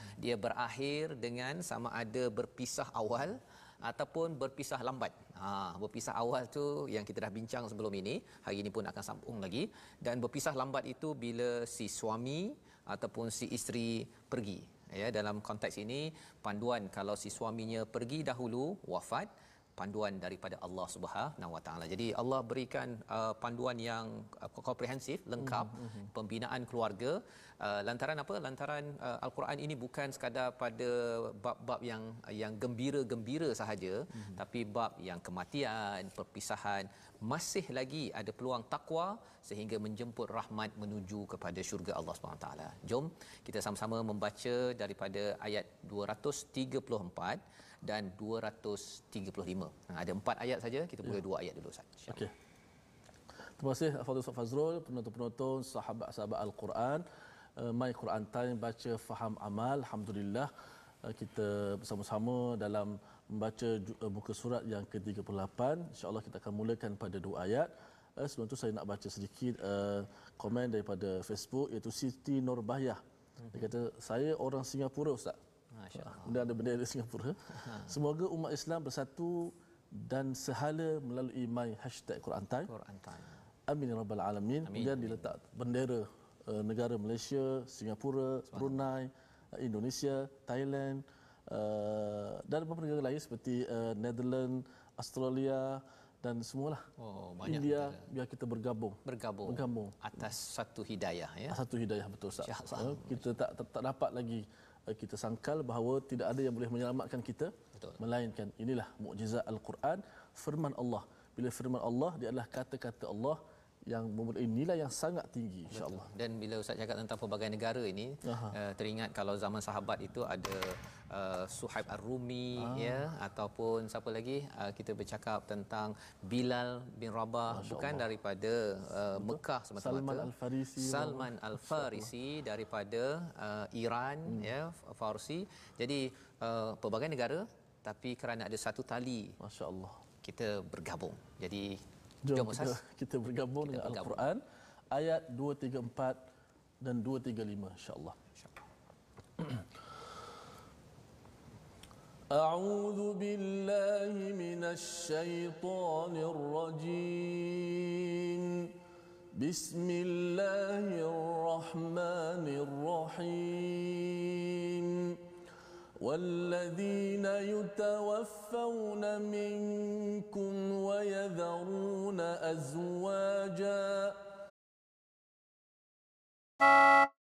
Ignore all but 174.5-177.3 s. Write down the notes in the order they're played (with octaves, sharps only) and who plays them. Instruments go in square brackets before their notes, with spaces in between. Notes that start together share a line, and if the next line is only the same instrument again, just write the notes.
[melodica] C#4 E5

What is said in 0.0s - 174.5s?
dia berakhir dengan sama ada berpisah awal ataupun berpisah lambat. Ha, berpisah awal tu yang kita dah bincang sebelum ini, hari ini pun akan sambung lagi dan berpisah lambat itu bila si suami ataupun si isteri pergi. Ya, dalam konteks ini panduan kalau si suaminya pergi dahulu wafat panduan daripada Allah Subhanahu Wa Taala. Jadi Allah berikan uh, panduan yang uh, komprehensif, lengkap mm-hmm. pembinaan keluarga uh, lantaran apa? Lantaran uh, Al-Quran ini bukan sekadar pada bab-bab yang yang gembira-gembira sahaja, mm-hmm. tapi bab yang kematian, perpisahan, masih lagi ada peluang takwa sehingga menjemput rahmat menuju kepada syurga Allah Subhanahu Taala. Jom kita sama-sama membaca daripada ayat 234 dan 235. Ha, ada empat ayat saja, kita boleh ya. dua ayat dulu Ustaz. Okey. Terima kasih Fadil Ustaz Fazrul, penonton-penonton, sahabat-sahabat Al-Quran. Uh, My Quran Time baca faham amal alhamdulillah uh, kita bersama-sama dalam membaca uh, buku surat yang ke-38 insyaallah kita akan mulakan pada dua ayat uh, sebelum tu saya nak baca sedikit uh, komen daripada Facebook iaitu Siti Nurbahiyah dia kata saya orang Singapura ustaz. Kemudian ada bendera Singapura. Ha. Semoga umat Islam bersatu dan sehala melalui my hashtag Quran Time. Quran Time. Amin ya rabbal alamin. Kemudian diletak bendera uh, negara Malaysia, Singapura, Brunei, uh, Indonesia, Thailand uh, dan beberapa negara lain seperti uh, Netherlands, Australia dan semualah. Oh, banyak India kita. biar kita bergabung. Bergabung. Bergabung atas satu hidayah ya. Satu hidayah betul Ustaz. Kita tak, tak tak dapat lagi kita sangkal bahawa tidak ada yang boleh menyelamatkan kita Betul. melainkan inilah mukjizat al-Quran firman Allah bila firman Allah dia adalah kata-kata Allah yang mempunyai nilai yang sangat tinggi insyaallah. Dan bila ustaz cakap tentang pelbagai negara ini uh, teringat kalau zaman sahabat itu ada uh, Suhaib Ar-Rumi ah. ya ataupun siapa lagi uh, kita bercakap tentang Bilal bin Rabah bukan daripada uh, Mekah semata-mata. Salman Al-Farisi. Salman Al-Farisi daripada uh, Iran hmm. ya Farsi. Jadi uh, pelbagai negara tapi kerana ada satu tali masya-Allah kita bergabung. Jadi Jom, Jom kita, kita bergabung kita dengan Al-Quran ayat 234 dan 235 insya-Allah. أعوذ بالله من الشيطان الرجيم بسم الله الرحمن الرحيم والذين يتوفون منكم ويذرون أزواجا